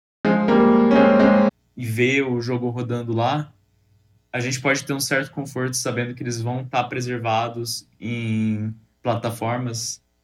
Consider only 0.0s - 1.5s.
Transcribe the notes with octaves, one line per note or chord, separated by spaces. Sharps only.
F3 G#3
G3 A#3
C#4
G#3 C4
G#3 C4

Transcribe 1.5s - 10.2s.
e ver o jogo rodando lá, a gente pode ter um certo conforto sabendo que eles vão estar preservados em plataformas